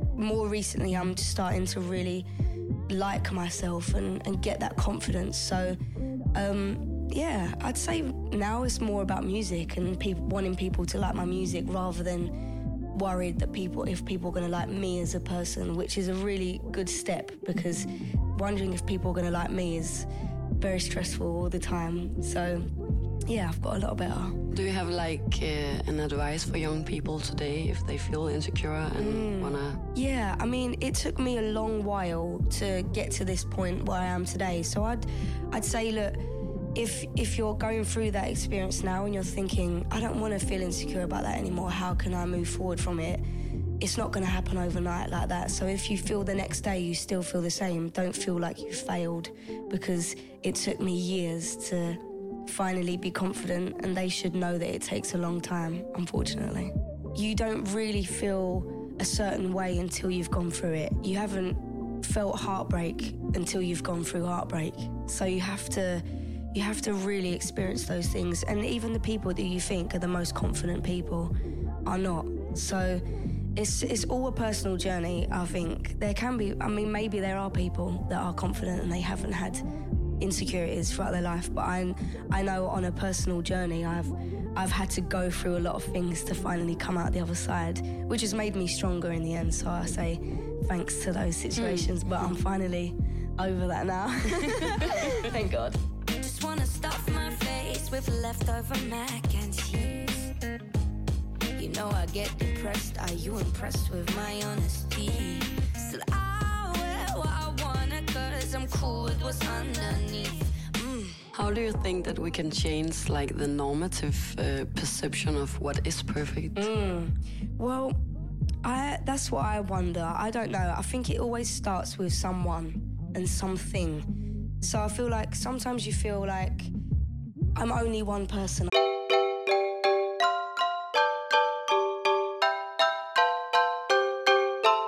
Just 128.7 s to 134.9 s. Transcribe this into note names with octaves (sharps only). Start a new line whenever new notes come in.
G4 B4 E5 G5
G4 B4 E5 G5
G4 D5 G5
G4 D5 G5
F5 C6 F6
F5 C6 F6
B4 D5 A5 D6 G6
B4 D5 A5 D6 G6
G4 D5 A5 D6
G4 D5 A5 D6
E5 G5 B5 E6 G6
E5 G5 B5 E6 G6
B4 F5 A5 C6 G6
B4 F5 A5 C6 G6
G4 C5 G5 D6 G6
G4 C5 G5 D6 G6
A4 E5 A5 C6 E6